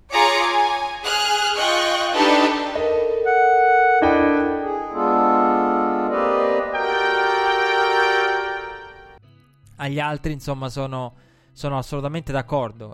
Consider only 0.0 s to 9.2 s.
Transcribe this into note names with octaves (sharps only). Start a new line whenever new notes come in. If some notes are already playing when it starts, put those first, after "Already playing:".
F4 G#4 C#5 A#5 D6 C#7
G#5
G#4 F6 F#6
F4 D#5 G5 C#6 F#6
D4 D#4 G4 A4 B4 D#5
A4 A#4 D#5
F#5
D4 E4 D#5 G5
G#4
G#3 B3 D4 F4 A4
A#3 C4 G4 B4 D5 D#5
F#4 G4 A4 A#4 D5 G5